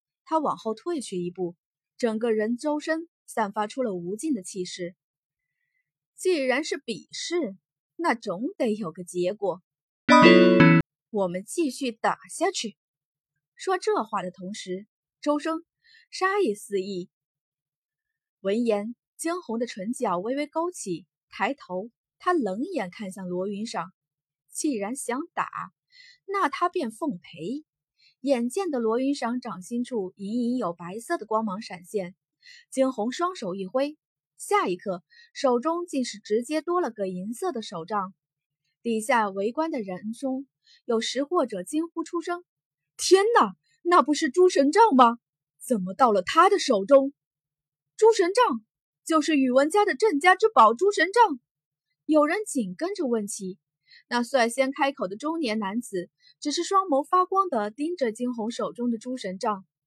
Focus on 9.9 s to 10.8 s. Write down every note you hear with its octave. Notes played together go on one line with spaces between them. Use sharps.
B3 D4 D5 D#5 B5 D#6
F#3 B3 E4 F4 A4 C#5
E3 B3 C#4 E4